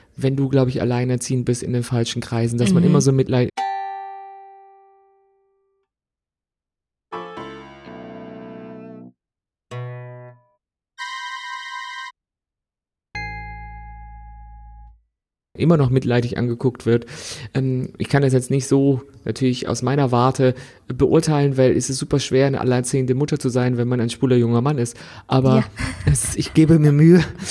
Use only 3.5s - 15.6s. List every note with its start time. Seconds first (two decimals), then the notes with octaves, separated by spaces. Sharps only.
3.57 G4 A5
7.12 F3 A4 G#5 B5 C#6 D6 E6
7.37 C#2 E4 B5 C6
7.86 B1 A3
9.71 B2
10.97 B5 C6 G6 A#6
13.15 A1 G#5 C7